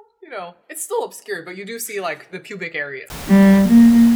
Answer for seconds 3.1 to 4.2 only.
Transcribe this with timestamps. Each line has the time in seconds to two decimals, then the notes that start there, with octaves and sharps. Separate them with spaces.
3.29 G3
3.68 A#3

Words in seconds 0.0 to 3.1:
you know, it's still obscured, but you do see like the pubic area.